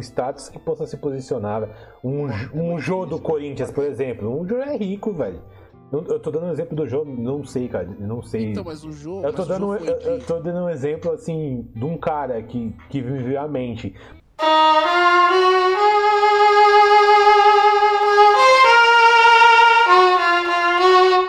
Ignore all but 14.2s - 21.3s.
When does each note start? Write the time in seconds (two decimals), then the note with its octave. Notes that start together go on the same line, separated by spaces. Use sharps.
14.40 D#4
14.86 F4
15.31 F#4
15.77 G#4
18.05 G#4
18.36 C5
18.66 A#4
19.88 F#4
20.19 F4
20.48 F4
20.80 F#4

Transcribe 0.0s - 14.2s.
status que possa se posicionar. Um, um jogo do Corinthians, por exemplo. Um jogo é rico, velho. Eu tô dando um exemplo do jogo, não sei, cara. Não sei. Então, mas o jogo. Eu tô, dando, jogo eu, eu tô dando um exemplo assim de um cara que, que viveu a mente. Mas